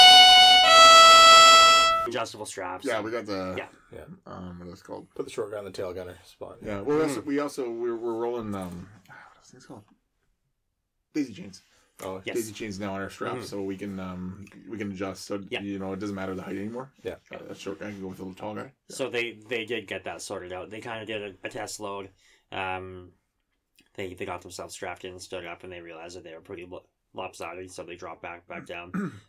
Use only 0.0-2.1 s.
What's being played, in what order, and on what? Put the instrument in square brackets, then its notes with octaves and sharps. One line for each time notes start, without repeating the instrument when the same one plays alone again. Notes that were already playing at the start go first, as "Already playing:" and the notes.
Already playing: [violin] F#5
E5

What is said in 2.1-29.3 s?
adjustable straps. Yeah, we got the Yeah. Yeah. um what is it called? Put the short guy on the tail gunner spot. Yeah. Well, we also, we also we're, we're rolling um what is this called? Daisy chains. Oh, Yes. Daisy chains now on our straps, Mhm. so we can um we can adjust. So Yeah. you know it doesn't matter the height anymore. Yeah. Uh, that short guy can go with the little tall guy. So they they did get that sorted out. They kind of did a, a test load. Um, they they got themselves strapped in, stood up, and they realized that they were pretty lopsided, so they dropped back back down.